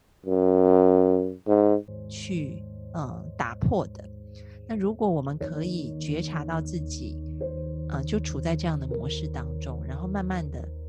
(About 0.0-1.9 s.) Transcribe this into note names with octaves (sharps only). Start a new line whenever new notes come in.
F#2
G#2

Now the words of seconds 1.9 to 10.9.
去呃打破的。那如果我们可以觉察到自己，呃，就处在这样的模式当中，然后慢慢的，